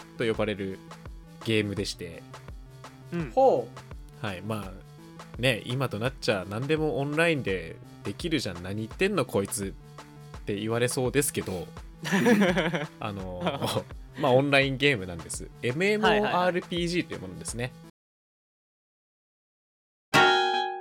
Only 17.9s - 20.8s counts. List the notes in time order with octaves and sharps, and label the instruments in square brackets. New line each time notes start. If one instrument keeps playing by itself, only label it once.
[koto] F#4 A#4 E5 [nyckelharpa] G5 G#5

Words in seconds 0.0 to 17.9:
と呼ばれるゲームでして。うん。ほはいまあね今となっちゃ何でもオンラインでできるじゃん。何言ってんのこいつって言われそうですけど。あのまあオンラインゲームなんです。MMORPG というものですね、